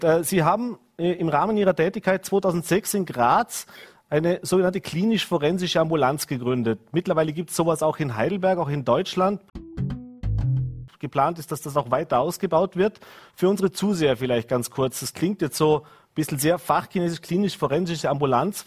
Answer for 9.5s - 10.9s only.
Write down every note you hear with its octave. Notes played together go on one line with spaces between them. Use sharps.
E4
C#3 F#3
B3
G#1
C3 D4
E1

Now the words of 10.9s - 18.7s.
Geplant ist, dass das auch weiter ausgebaut wird. Für unsere Zuseher vielleicht ganz kurz. Das klingt jetzt so ein bisschen sehr fachchinesisch, klinisch-forensische Ambulanz.